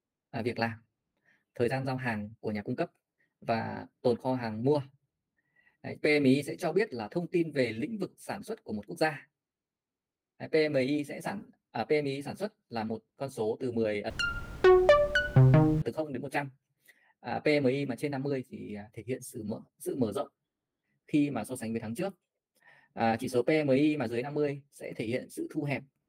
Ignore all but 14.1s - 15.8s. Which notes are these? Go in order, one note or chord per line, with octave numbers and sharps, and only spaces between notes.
F6
F#4
D5
F#6
C3
D#3